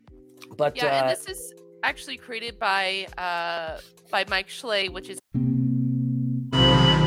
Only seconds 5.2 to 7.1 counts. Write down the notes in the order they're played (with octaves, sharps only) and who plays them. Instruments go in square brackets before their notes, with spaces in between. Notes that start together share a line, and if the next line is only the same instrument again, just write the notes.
[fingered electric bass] C3 A#3 C4
[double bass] B1 F3 [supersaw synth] C3 D#3 [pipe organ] B5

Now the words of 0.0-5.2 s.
but yeah, uh, and this is actually created by uh by Mike Schley, which is